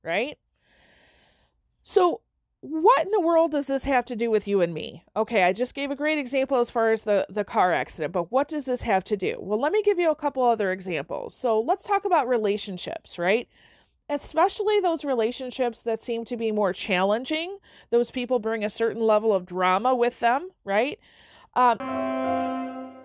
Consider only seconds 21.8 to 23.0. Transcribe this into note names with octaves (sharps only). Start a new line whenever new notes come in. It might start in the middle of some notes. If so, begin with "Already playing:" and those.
Already playing: C4 C5 C#5
E5
F5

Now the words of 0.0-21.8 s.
right? So, what in the world does this have to do with you and me? Okay, I just gave a great example as far as the the car accident, but what does this have to do? Well, let me give you a couple other examples. So, let's talk about relationships, right? Especially those relationships that seem to be more challenging. Those people bring a certain level of drama with them, right? Um,